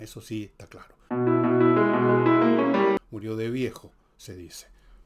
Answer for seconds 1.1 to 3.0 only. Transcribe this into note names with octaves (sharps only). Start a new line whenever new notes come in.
B2
E4
B2
E4
G#3
B2
G#3
E4
A#3
C#4
G3